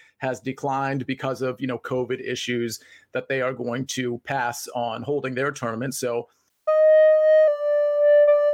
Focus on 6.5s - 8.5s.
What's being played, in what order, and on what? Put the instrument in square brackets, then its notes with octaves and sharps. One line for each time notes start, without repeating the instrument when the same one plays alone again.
[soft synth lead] D#5
D5
D5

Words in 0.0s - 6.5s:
has declined because of, you know, COVID issues that they are going to pass on holding their tournament. So